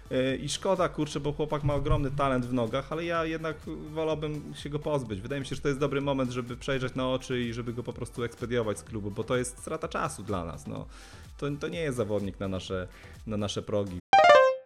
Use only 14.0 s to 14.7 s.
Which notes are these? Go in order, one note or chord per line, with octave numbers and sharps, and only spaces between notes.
G5
D#5
F5
D5
C5